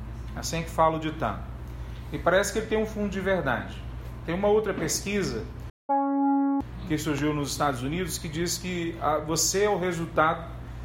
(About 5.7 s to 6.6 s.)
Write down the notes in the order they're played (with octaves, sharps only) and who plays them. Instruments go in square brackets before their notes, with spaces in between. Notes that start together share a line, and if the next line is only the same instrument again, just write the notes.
[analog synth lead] C#4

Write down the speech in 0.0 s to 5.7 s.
Assim que fala o ditado. E parece que ele tem um fundo de verdade. Tem uma outra pesquisa